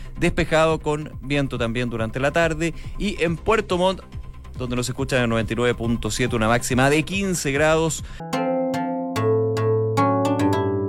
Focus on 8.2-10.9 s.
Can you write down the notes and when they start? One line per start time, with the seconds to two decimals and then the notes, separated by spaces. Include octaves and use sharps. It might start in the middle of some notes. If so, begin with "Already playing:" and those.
Already playing: E3
8.33 F3 C4
8.74 F3
9.16 A2
9.57 A2
9.97 F#3 C#4
10.25 D4
10.39 G2
10.53 E4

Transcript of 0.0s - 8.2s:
despejado con viento también durante la tarde. Y en Puerto Montt, donde nos escuchan en el 99.7, una máxima de 15 grados,